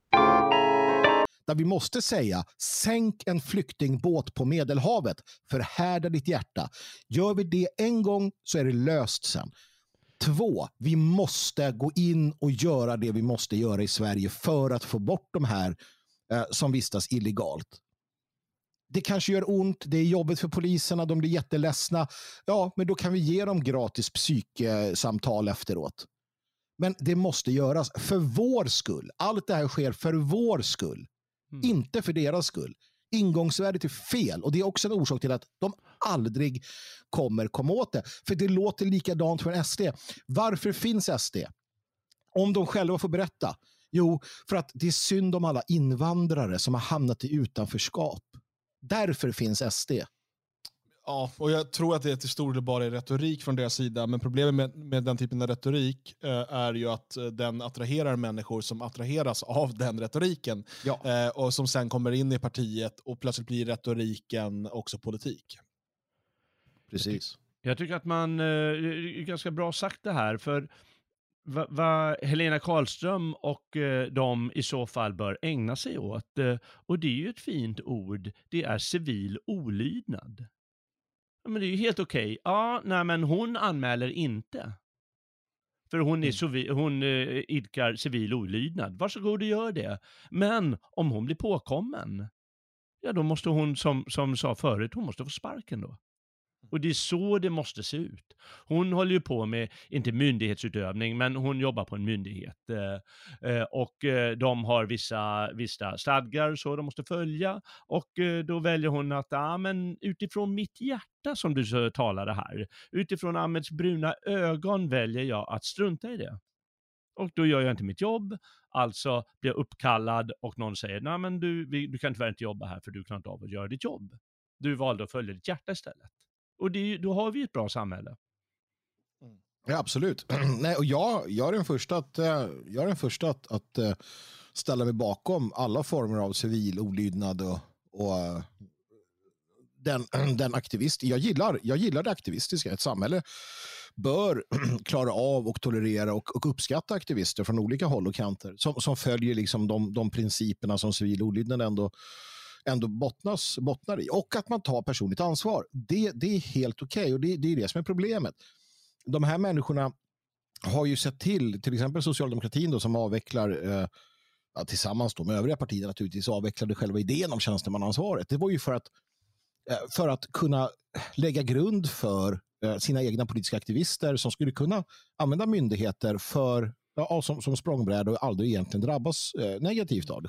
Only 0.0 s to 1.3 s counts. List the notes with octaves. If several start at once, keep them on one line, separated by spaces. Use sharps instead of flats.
D2 A2 C#3 F4 G5 D6
E5 G#5 A#5 B5
C5 C#5 C6
A3 D#4 G#4 D5 A#5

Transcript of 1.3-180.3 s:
där vi måste säga sänk en flyktingbåt på Medelhavet, förhärda ditt hjärta. Gör vi det en gång så är det löst sen. Två, vi måste gå in och göra det vi måste göra i Sverige för att få bort de här eh, som vistas illegalt. Det kanske gör ont, det är jobbigt för poliserna, de blir jätteledsna. Ja, men då kan vi ge dem gratis psyksamtal efteråt. Men det måste göras för vår skull. Allt det här sker för vår skull. Mm. Inte för deras skull. Ingångsvärdet är fel och det är också en orsak till att de aldrig kommer komma åt det. För det låter likadant från SD. Varför finns SD? Om de själva får berätta. Jo, för att det är synd om alla invandrare som har hamnat i utanförskap. Därför finns SD. Ja, och jag tror att det till stor del bara är retorik från deras sida, men problemet med, med den typen av retorik eh, är ju att eh, den attraherar människor som attraheras av den retoriken ja. eh, och som sen kommer in i partiet och plötsligt blir retoriken också politik. Precis. Jag tycker att man, eh, ganska bra sagt det här, för vad va Helena Karlström och eh, de i så fall bör ägna sig åt, eh, och det är ju ett fint ord, det är civil olydnad. Ja, men det är ju helt okej. Okay. Ja, nej men hon anmäler inte. För hon, är mm. hon eh, idkar civil olydnad. Varsågod och gör det. Men om hon blir påkommen, ja då måste hon, som, som sa förut, hon måste få sparken då. Och det är så det måste se ut. Hon håller ju på med, inte myndighetsutövning, men hon jobbar på en myndighet. Eh, eh och eh, de har vissa, vissa stadgar så de måste följa. Och eh, då väljer hon att, ja men utifrån mitt hjärta som du talade här, utifrån Ahmeds bruna ögon väljer jag att strunta i det. Och då gör jag inte mitt jobb, alltså blir jag uppkallad och någon säger, nej men du, du kan tyvärr inte jobba här för du klarar inte av att göra ditt jobb. Du valde att följa ditt hjärta istället. Och det, då har vi ett bra samhälle. Mm. Ja, absolut. Nej, och jag, jag är den första att, eh, jag är den första att, att eh, ställa mig bakom alla former av civil olydnad och, och eh, den, den aktivist. Jag gillar, jag gillar det aktivistiska. Ett samhälle bör klara av och tolerera och, och uppskatta aktivister från olika håll och kanter som, som följer liksom de, de principerna som civil olydnad ändå ändå bottnas, bottnar i. Och att man tar personligt ansvar. Det, det är helt okej okay och det, det är det som är problemet. De här människorna har ju sett till, till exempel socialdemokratin då, som avvecklar eh, ja, tillsammans då med övriga partier naturligtvis avvecklade själva idén om tjänstemannaansvaret. Det var ju för att, eh, för att kunna lägga grund för eh, sina egna politiska aktivister som skulle kunna använda myndigheter för, ja, som, som språngbräda och aldrig egentligen drabbas eh, negativt av det